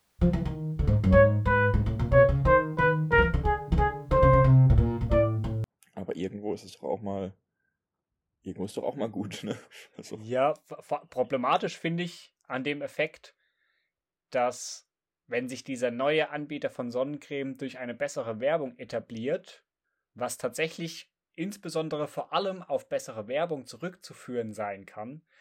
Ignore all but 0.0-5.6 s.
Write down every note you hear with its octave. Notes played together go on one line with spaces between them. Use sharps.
F3
E3
D#3
D3
G#2
F#2
G#2 C#5
G#2 B4
G#2
A2
A#2
B2 C#5
C#3
D#3 C5
D#3 B4
D#3 A#4
F3
E3
D3
D3 G#4
D#3
D3 G#4
D3 C5
C#3
C#3
C3
A2
A#2
A#2
A2 D5
A2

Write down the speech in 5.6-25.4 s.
aber irgendwo ist es doch auch mal, irgendwo ist doch auch mal gut, ne? Also. Ja, problematisch finde ich an dem Effekt, dass wenn sich dieser neue Anbieter von Sonnencreme durch eine bessere Werbung etabliert, was tatsächlich insbesondere vor allem auf bessere Werbung zurückzuführen sein kann,